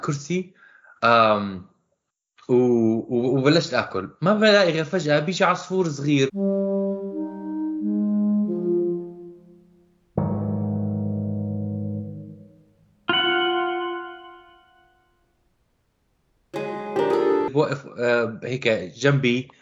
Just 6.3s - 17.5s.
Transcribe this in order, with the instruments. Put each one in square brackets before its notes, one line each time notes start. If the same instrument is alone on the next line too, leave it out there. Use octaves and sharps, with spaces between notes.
[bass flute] G3
D#4
G#3
F3
[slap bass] G#2 D#3 E3 F#3
[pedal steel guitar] F4 F#5
[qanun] F#3 G#3
[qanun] F3 D4 [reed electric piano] G4 A#4
[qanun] G#4 A4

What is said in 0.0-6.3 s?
الكرسي. وبلشت آكل. ما بلاقي غير فجأة بيجي عصفور صغير